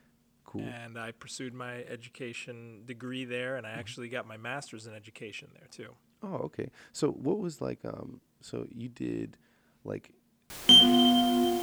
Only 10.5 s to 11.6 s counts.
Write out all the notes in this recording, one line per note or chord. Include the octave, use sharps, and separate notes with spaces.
B3 F4 G7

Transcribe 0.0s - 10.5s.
Cool. And I pursued my education degree there, and I mm-hmm. actually got my master's in education there too. Oh, okay. So what was like? Um, so you did like